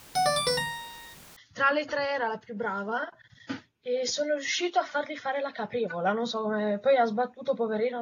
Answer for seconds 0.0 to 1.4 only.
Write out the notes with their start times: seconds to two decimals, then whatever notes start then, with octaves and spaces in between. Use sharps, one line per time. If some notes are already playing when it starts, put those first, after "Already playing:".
0.15 F#5
0.26 D5
0.36 D6
0.47 B4
0.57 A#5